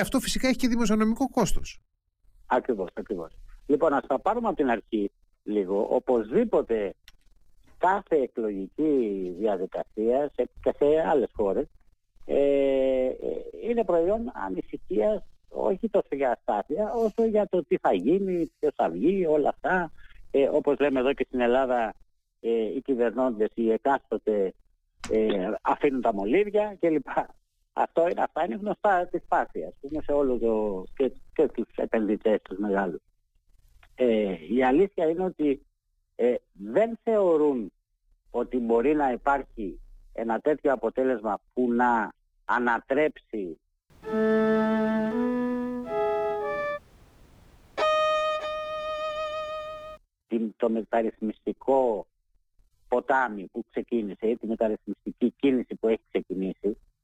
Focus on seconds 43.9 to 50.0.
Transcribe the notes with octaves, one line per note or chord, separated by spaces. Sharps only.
A3 A4
B3
G#4 E5
D5
D#5
D#5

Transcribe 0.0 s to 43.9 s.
αυτό φυσικά έχει και δημοσιονομικό κόστος. Ακριβώς, ακριβώς. Λοιπόν, ας τα πάρουμε από την αρχή λίγο. Οπωσδήποτε κάθε εκλογική διαδικασία σε, και σε άλλες χώρες ε, ε, είναι προϊόν ανησυχίας όχι τόσο για αστάθεια όσο για το τι θα γίνει, ποιος θα βγει, όλα αυτά. Ε, όπως λέμε εδώ και στην Ελλάδα ε, οι κυβερνώντες, οι εκάστοτε ε, αφήνουν τα μολύβια κλπ. Αυτό είναι, αυτά είναι γνωστά της φάση, ας πούμε, σε όλο το, και, και τους επενδυτές τους μεγάλους. Ε, η αλήθεια είναι ότι ε, δεν θεωρούν ότι μπορεί να υπάρχει ένα τέτοιο αποτέλεσμα που να ανατρέψει